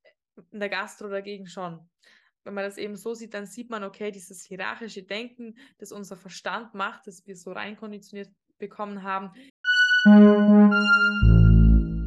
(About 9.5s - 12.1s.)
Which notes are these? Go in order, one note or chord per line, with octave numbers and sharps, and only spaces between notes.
F#6
G#3
G#3
F6
A1